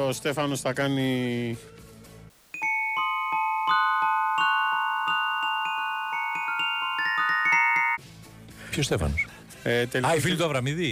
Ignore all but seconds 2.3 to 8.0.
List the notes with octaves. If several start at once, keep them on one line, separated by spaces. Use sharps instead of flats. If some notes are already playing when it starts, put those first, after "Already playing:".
D#7
A5 C#7
C6 D#6
A5
C6 D#6 F#6
A5
C#6 F#6 F7
A#5
D#6 F#6 F7
A5 F7
D#7
C#6 F#6
A#5 C#7
D#7
F6
F7
C6
A6
A#6
D#6 F#6
A#6
C#7
A#5 C7
C7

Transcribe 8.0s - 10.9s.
Ποιος Στέφανος; Ε, τελικό, Α, η φίλη του Αβραμίδη.